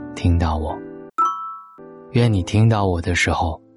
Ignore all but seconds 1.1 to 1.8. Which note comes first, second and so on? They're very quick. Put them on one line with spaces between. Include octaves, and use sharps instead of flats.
E6 B5 C#6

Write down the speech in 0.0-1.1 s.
听到我。